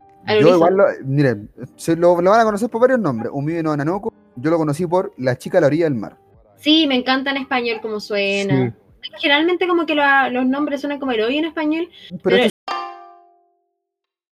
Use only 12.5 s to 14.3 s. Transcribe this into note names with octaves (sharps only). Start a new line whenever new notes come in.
F4 G4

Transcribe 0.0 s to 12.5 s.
al Yo igual, lo, miren, se lo, lo van a conocer por varios nombres. Umibe no Onanoko, yo lo conocí por La chica a la orilla del mar. Sí, me encanta en español como suena. Generalmente como que lo- los nombres suenan como el hoy en español, Pero, pero, este